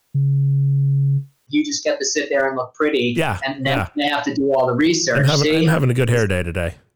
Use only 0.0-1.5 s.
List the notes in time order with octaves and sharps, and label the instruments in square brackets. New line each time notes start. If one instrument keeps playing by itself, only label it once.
[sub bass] C#3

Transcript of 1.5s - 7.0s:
You just get to sit there and look pretty. Yeah, and then yeah. they have to do all the research. I'm having, I'm having a good hair day today.